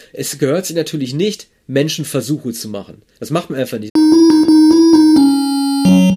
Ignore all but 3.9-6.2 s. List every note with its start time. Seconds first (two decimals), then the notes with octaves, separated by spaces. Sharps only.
3.95 D#4
4.12 E4
4.30 D#4
4.48 D#4
4.71 E4
4.93 D#4
5.16 C#4
5.85 F#3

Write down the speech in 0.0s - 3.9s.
Es gehört sich natürlich nicht, Menschen Versuche zu machen. Das macht man einfach nicht.